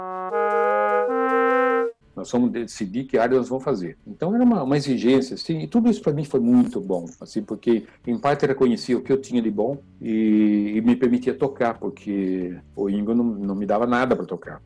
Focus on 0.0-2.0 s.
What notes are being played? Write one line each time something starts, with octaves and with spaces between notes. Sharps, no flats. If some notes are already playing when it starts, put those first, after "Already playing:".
Already playing: F#3
G#3 A#4
A#4
B4
C5
B4
C4 A#4
A#4
B4
A#4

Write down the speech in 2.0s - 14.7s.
Nós vamos decidir que área nós vamos fazer. Então era uma, uma exigência, assim, e tudo isso para mim foi muito bom, assim, porque em parte reconhecia o que eu tinha de bom e, e me permitia tocar, porque o Ingo não, não me dava nada para tocar.